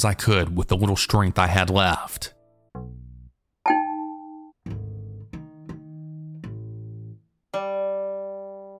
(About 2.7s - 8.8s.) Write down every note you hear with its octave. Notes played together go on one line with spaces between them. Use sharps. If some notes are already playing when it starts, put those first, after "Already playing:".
B1
D#4 G5 A5
G#1 D2
D#3
D#3
A1
G3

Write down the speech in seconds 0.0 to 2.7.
I could with the little strength I had left.